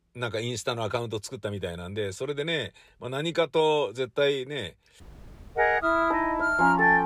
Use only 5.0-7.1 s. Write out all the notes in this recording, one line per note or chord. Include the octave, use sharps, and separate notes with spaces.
G#4 A#4 D#5 F#5
E4 E5 D#6 F6
D#4 D#5 A5 D6
E5 F6
F3 C#4 A#5
A4 G5 A6